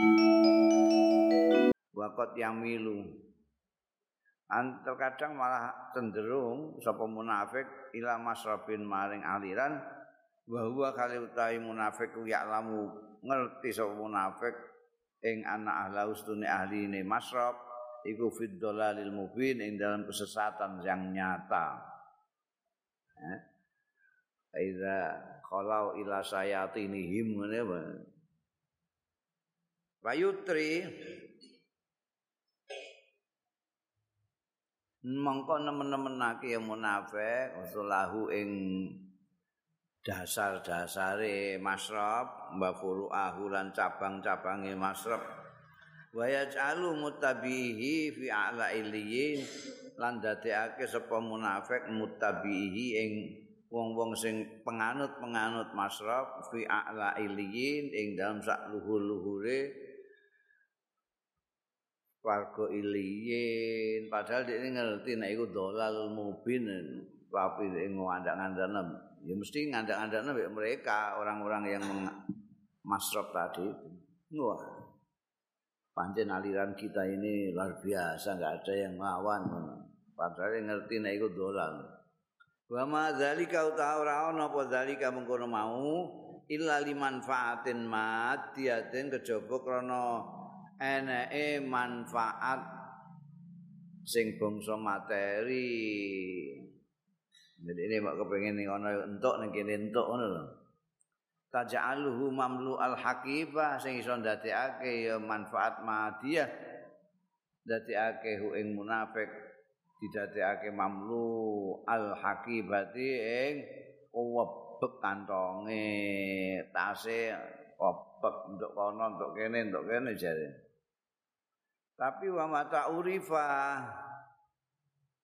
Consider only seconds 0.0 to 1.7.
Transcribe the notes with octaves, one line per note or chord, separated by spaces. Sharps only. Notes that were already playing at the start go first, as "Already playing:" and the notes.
Already playing: A3 E4 F#5
E5
D5
F#5
F#5
E5
D5
B4
B3 D4 F#4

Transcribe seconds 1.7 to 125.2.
Waqat yamilu. An terkadang malah cenderung sapa munafik ila masrabin maring aliran wa huwa kali utawi munafik ya'lamu ngerti sapa munafik ing anak ahla ustune ahli ini masrab iku fid dalalil mubin ing dalam kesesatan yang nyata. Eh Aida kalau ila sayatinihim ngene apa? Bayutri mongko nemen-nemenake munafik usulahu ing dasar-dasare masrab mbafuru ahulan cabang-cabange masrab. Wa yaj'alu mutabihi fi a'la iliyin lan dadekake sapa munafik mutabihi ing wong-wong sing penganut-penganut masrab fi a'la iliyin ing dalam sak luhur-luhure warga iliyin. Padahal dia ngerti nek iku dolal mubin tapi ing ngandang-ngandang ya mesti ngandak-ngandaknya mereka orang-orang yang masrok tadi. Wah panjen aliran kita ini luar biasa nggak ada yang melawan padahal yang ngerti nek iku dolan wa ma zalika utawa ana apa zalika mengkono mau illa limanfaatin madiyatin kejaba krana eneke manfaat sing bangsa materi Jadi ini mak kepengen nih ono entuk nih kini entuk ono loh. Taja'aluhu mamlu al hakibah sing iso ndadekake ya manfaat madiyah. Ndadekake hu ing munafik didadekake mamlu al hakibati ing webek kantonge tase webek untuk kono untuk kene untuk kene jare. Tapi wa mata urifah